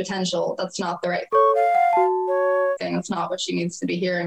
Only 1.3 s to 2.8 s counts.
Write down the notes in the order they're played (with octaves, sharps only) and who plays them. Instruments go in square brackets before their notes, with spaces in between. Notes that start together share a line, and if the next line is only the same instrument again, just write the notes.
[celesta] A4 C#5 [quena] C#6
[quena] F5
[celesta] F#5
F#4 A5
[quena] C#5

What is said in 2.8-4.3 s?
thing. That's not what she needs to be hearing